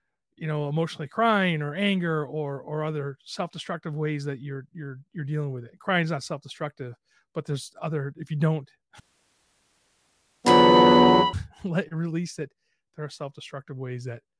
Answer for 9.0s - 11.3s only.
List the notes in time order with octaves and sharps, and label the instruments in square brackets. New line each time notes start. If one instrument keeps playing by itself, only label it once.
[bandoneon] E2 F#3 [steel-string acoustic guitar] D3 F3 A4 [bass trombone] B3 [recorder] B5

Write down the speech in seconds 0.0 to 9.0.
you know emotionally crying or anger or or other self-destructive ways that you're you're you're dealing with it crying is not self-destructive but there's other if you don't